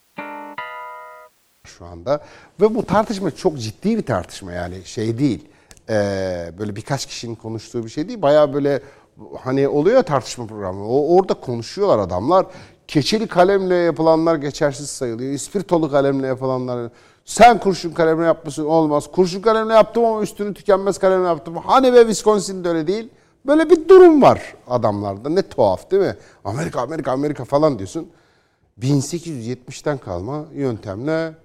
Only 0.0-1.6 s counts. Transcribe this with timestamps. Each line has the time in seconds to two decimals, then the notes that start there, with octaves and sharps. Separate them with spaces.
0.18 G#3 D4 F#4 A4 A#4
0.58 B4 D#5 F5 A5 B5